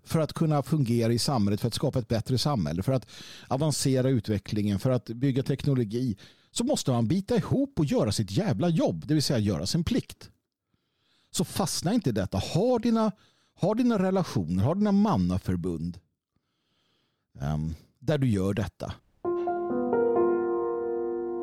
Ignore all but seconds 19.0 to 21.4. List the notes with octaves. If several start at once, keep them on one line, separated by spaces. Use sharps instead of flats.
F4
F5
B3
A#4
F4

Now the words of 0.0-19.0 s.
För att kunna fungera i samhället, för att skapa ett bättre samhälle, för att avancera utvecklingen, för att bygga teknologi så måste man bita ihop och göra sitt jävla jobb, det vill säga göra sin plikt. Så fastna inte i detta. Ha dina, ha dina relationer, ha dina mannaförbund um, där du gör detta.